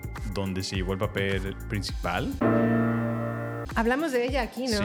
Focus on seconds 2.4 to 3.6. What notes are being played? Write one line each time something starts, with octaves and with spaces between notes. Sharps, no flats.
A#1 A#2 A3 E4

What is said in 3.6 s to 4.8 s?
Hablamos de ella aquí, ¿no?